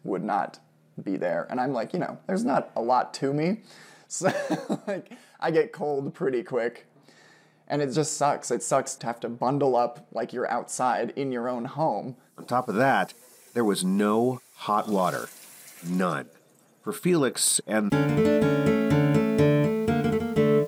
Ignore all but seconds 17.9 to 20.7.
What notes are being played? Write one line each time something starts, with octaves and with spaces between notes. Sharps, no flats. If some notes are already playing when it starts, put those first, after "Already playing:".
D3 C#4
A#3
A3
D4
D3 C#4
A3
D3
A3
D3
A3
D3 A#3
A#3
A3
A#3
D3 A3